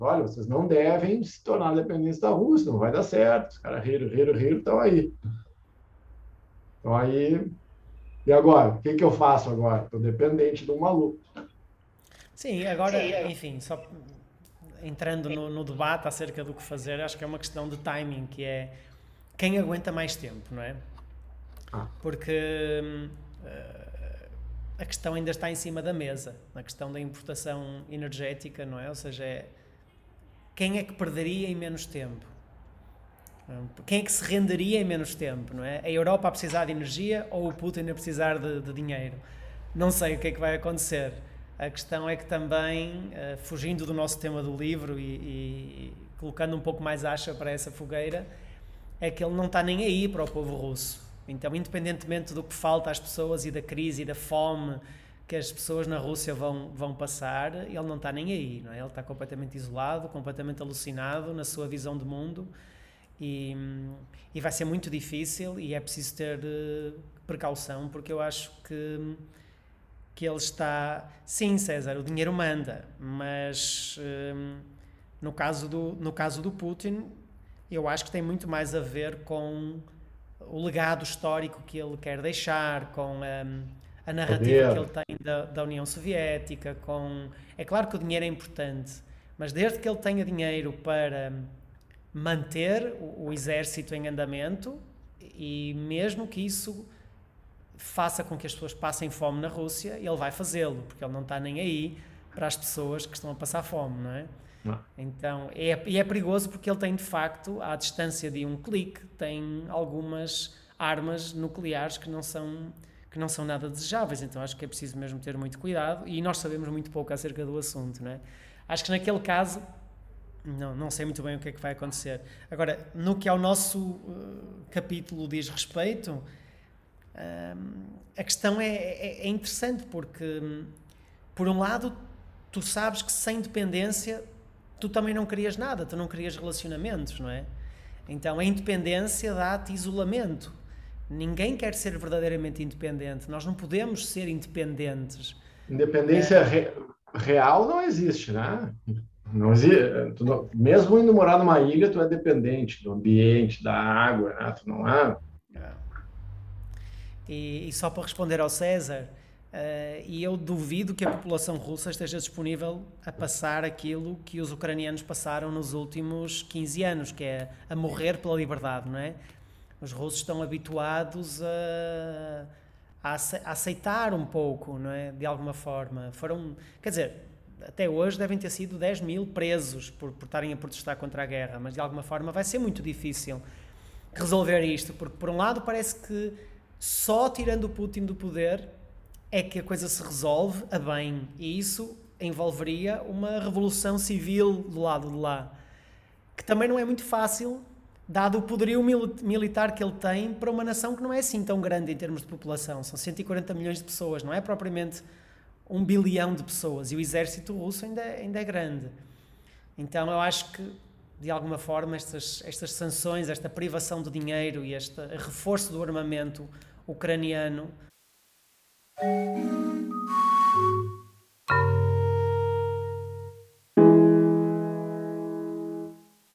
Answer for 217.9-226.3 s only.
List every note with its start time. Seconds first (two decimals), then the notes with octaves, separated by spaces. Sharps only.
218.98 G3 G#4 D5 F#5
219.34 A#3 B3 D#4
219.91 D#6
220.08 C#6
220.54 G#2 F#4
221.48 G2 C#3 A#4 C#6
223.77 E3 G#3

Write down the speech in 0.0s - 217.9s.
Olha, vocês não devem se tornar dependentes da Rússia, não vai dar certo. Os caras riram, riram, riram, estão aí. Então aí. E agora? O que, que eu faço agora? Estou dependente de um maluco. Sim, agora, enfim, só entrando no, no, debate acerca do que fazer, acho que é uma questão de timing, que é quem aguenta mais tempo, não é? Ah. Porque uh, a questão ainda está em cima da mesa, na questão da importação energética, não é? Ou seja, é, quem é que perderia em menos tempo? Quem é que se renderia em menos tempo, não é? A Europa a precisar de energia ou o Putin a precisar de, de dinheiro? Não sei o que é que vai acontecer. A questão é que também, uh, fugindo do nosso tema do livro e, e, colocando um pouco mais acha para essa fogueira, é que ele não está nem aí para o povo russo. Então, independentemente do que falta às pessoas e da crise e da fome que as pessoas na Rússia vão, vão passar, ele não está nem aí. Não é? Ele está completamente isolado, completamente alucinado na sua visão de mundo e, e vai ser muito difícil e é preciso ter uh, precaução porque eu acho que que ele está. Sim, César, o dinheiro manda, mas hum, no, caso do, no caso do Putin, eu acho que tem muito mais a ver com o legado histórico que ele quer deixar, com hum, a narrativa que ele tem da, da União Soviética, com. É claro que o dinheiro é importante, mas desde que ele tenha dinheiro para manter o, o exército em andamento e mesmo que isso faça com que as pessoas passem fome na Rússia, ele vai fazê-lo, porque ele não está nem aí para as pessoas que estão a passar fome, não é? Não. Então, é, e é perigoso porque ele tem de facto, à distância de um clique, tem algumas armas nucleares que não são que não são nada desejáveis. Então, acho que é preciso mesmo ter muito cuidado e nós sabemos muito pouco acerca do assunto, não é? Acho que naquele caso não, não sei muito bem o que é que vai acontecer. Agora, no que ao nosso uh, capítulo diz respeito, a questão é, é, é, interessante porque, por um lado, tu sabes que sem dependência tu também não querias nada, tu não querias relacionamentos, não é? Então a independência dá-te isolamento. Ninguém quer ser verdadeiramente independente. Nós não podemos ser independentes. Independência é... re real não existe, né? Não existe, não, mesmo indo morar numa ilha, tu é dependente do ambiente, da água, né? tu não é. é. E, e, só para responder ao César, uh, e eu duvido que a população russa esteja disponível a passar aquilo que os ucranianos passaram nos últimos 15 anos, que é a morrer pela liberdade, não é? Os russos estão habituados a, a aceitar um pouco, não é? De alguma forma. Foram, quer dizer, até hoje devem ter sido 10 mil presos por, por estarem a protestar contra a guerra, mas de alguma forma vai ser muito difícil resolver isto, porque por um lado parece que só tirando o Putin do poder é que a coisa se resolve a bem, e isso envolveria uma revolução civil do lado de lá, que também não é muito fácil, dado o poderio mil militar que ele tem para uma nação que não é assim tão grande em termos de população, são 140 milhões de pessoas, não é propriamente um bilhão de pessoas. E o exército russo ainda, ainda é grande. Então eu acho que, de alguma forma, estas, estas sanções, esta privação de dinheiro e este reforço do armamento ucraniano